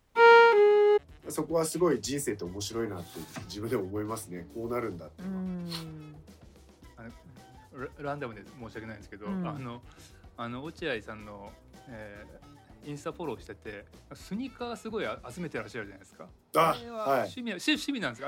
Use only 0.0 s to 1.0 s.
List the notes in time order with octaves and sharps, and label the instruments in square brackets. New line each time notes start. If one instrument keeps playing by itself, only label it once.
[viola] A#4
G#4